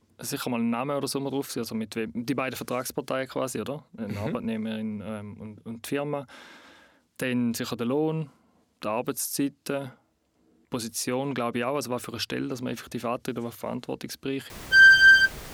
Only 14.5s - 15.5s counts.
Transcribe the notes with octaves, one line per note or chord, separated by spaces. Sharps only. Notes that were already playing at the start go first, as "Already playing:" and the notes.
G6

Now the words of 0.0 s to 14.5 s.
sicher mal ein Name oder so mal drauf ist, also mit die beiden Vertragsparteien quasi, oder? Ein mhm. Arbeitnehmerin ähm, und, und die Firma. Dann sicher der Lohn, die Arbeitszeiten, Position, glaube ich auch, also was für eine Stelle, dass man effektiv antritt, was Verantwortungsbereich